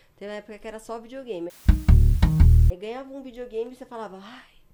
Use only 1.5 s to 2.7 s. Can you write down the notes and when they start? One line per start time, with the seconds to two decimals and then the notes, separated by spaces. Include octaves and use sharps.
1.68 D#4
1.88 D1
2.22 D#3
2.40 D#1